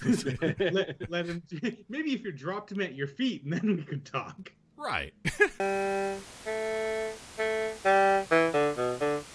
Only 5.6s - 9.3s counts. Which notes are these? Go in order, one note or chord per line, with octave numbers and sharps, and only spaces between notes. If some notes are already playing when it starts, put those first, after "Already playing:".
Already playing: G3
A3
A3
G3
E3
D3
B2
D3